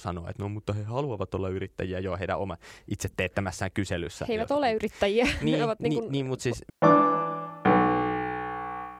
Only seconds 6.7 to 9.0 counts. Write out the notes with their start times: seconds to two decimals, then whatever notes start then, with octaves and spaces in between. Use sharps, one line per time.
6.82 E3 D4 D6
7.65 B1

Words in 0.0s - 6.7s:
sanoo, että no mutta he haluavat olla yrittäjiä jo heidän oma itse teettämässään kyselyssä. He eivät ole yrittäjiä, niin, ne ovat niin, niin, niin, mutta siis,